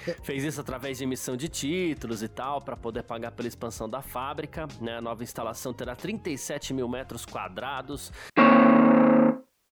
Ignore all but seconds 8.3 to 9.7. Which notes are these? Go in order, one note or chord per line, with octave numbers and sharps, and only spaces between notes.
D#3 A#3 C4 C5 C#5